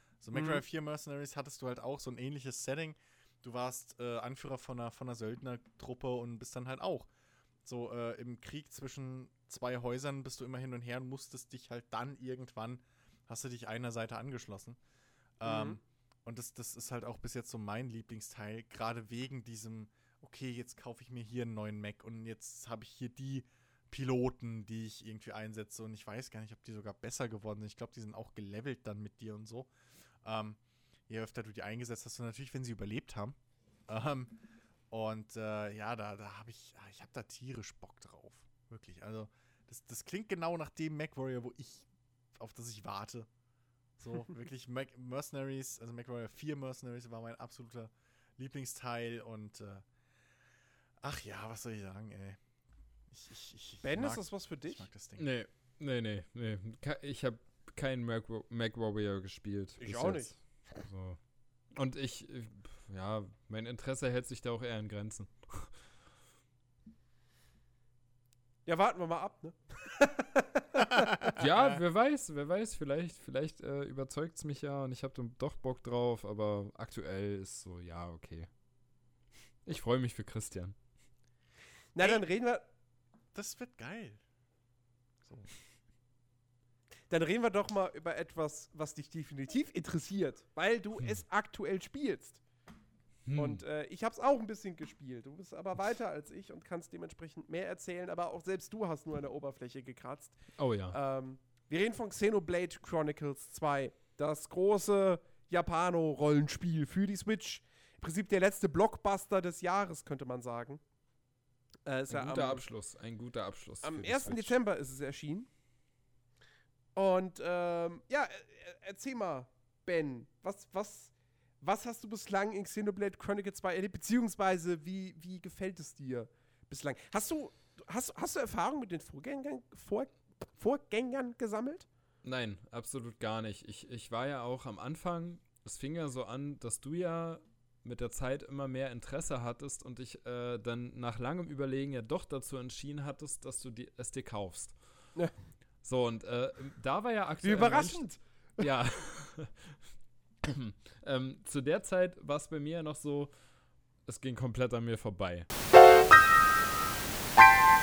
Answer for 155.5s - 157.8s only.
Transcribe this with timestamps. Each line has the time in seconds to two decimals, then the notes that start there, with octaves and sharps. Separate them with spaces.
155.73 F#4 A4 C5 D#5 F5 F#5
156.11 D#6 E6 G6 A#6
157.37 G5 A5 C6 G6 B6 D7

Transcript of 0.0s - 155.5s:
So mhm. MacWarrior 4 Mercenaries hattest du halt auch so ein ähnliches Setting. Du warst äh, Anführer von einer, von einer Söldnertruppe und bist dann halt auch so äh, im Krieg zwischen zwei Häusern bist du immer hin und her und musstest dich halt dann irgendwann, hast du dich einer Seite angeschlossen. Mhm. Ähm, und das, das ist halt auch bis jetzt so mein Lieblingsteil, gerade wegen diesem, okay, jetzt kaufe ich mir hier einen neuen Mac und jetzt habe ich hier die Piloten, die ich irgendwie einsetze und ich weiß gar nicht, ob die sogar besser geworden sind. Ich glaube, die sind auch gelevelt dann mit dir und so. Ähm, je öfter du die eingesetzt hast und natürlich, wenn sie überlebt haben. Ähm, und äh, ja, da, da habe ich, ah, ich habe da tierisch Bock drauf. Wirklich. Also, das, das klingt genau nach dem Mac Warrior, wo ich, auf das ich warte. So, wirklich Mac Mercenaries, also MacWarrior 4 Mercenaries war mein absoluter Lieblingsteil und äh, ach ja, was soll ich sagen, ey. Ich, ich, ich, ben, mag, ist das was für dich? Ich mag das Ding. Nee, nee, nee, nee. Ich habe keinen Mac, Mac Warrior gespielt. Ich auch jetzt. nicht. Also. Und ich, ja, mein Interesse hält sich da auch eher in Grenzen. Ja, warten wir mal ab, ne? ja, wer weiß, wer weiß, vielleicht, vielleicht äh, überzeugt es mich ja und ich habe doch Bock drauf, aber aktuell ist so, ja, okay. Ich freue mich für Christian. Na, Ey. dann reden wir. das wird geil. So. Dann reden wir doch mal über etwas, was dich definitiv interessiert, weil du hm. es aktuell spielst. Hm. Und äh, ich habe es auch ein bisschen gespielt. Du bist aber weiter als ich und kannst dementsprechend mehr erzählen, aber auch selbst du hast nur an der Oberfläche gekratzt. Oh ja. Ähm, wir reden von Xenoblade Chronicles 2. Das große Japano-Rollenspiel für die Switch. Im Prinzip der letzte Blockbuster des Jahres, könnte man sagen. Äh, ein ja guter am, Abschluss, ein guter Abschluss. Am 1. Switch. Dezember ist es erschienen. Und ähm, ja, erzähl mal, Ben, was, was, was hast du bislang in Xenoblade Chronicle 2 erlebt, beziehungsweise wie, wie gefällt es dir bislang? Hast du, hast, hast du Erfahrung mit den Vorgängern, Vor, Vorgängern gesammelt? Nein, absolut gar nicht. Ich, ich war ja auch am Anfang, es fing ja so an, dass du ja mit der Zeit immer mehr Interesse hattest und dich äh, dann nach langem Überlegen ja doch dazu entschieden hattest, dass du die, es dir kaufst. Ja. So, und äh, da war ja aktuell. Wie überraschend! Mensch, ja. ähm, zu der Zeit war es bei mir noch so, es ging komplett an mir vorbei.